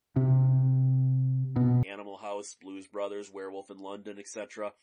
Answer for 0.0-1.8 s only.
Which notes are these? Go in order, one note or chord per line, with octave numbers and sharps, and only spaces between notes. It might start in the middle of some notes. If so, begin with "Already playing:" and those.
C3
B2